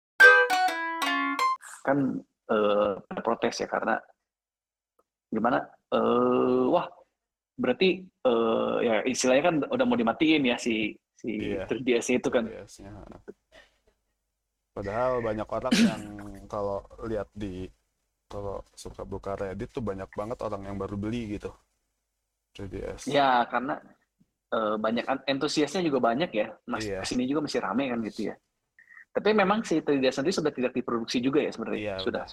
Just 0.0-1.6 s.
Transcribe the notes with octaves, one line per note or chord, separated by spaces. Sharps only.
G#4 B4 D5 G6
F#4 F#5
E4
C#4 F4
C6